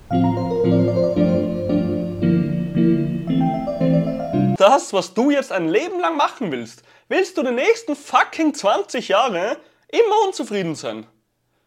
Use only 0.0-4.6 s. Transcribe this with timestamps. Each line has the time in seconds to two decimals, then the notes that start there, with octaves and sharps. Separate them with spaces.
0.11 A2 F3 C4 F4 F5
0.24 A#5
0.37 C5
0.51 A#4
0.64 A2 F3 C4 F4 C5
0.71 D5
0.79 C5
0.88 D5
0.96 C5
1.04 D5
1.12 C5
1.16 G2 F3 A3 D4 F4 D5
1.29 C5
1.69 G2 F3 A3 D4 F4 D5
2.22 D3 F3 A#3 E4
2.75 D3 F3 A#3 E4
3.27 E3 A3 C4 E5
3.41 G5
3.54 E5
3.67 D5
3.80 E3 A3 C4 C5
3.93 D5
4.07 E5
4.20 F5
4.33 C3 G3 D4 F4